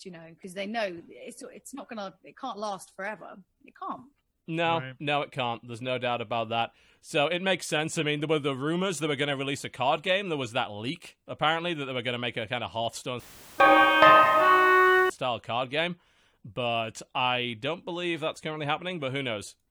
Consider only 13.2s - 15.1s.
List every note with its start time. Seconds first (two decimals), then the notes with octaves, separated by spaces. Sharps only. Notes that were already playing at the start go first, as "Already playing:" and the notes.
13.60 D#4 C#5 G5
14.02 D#5 A5 C6
14.40 F#4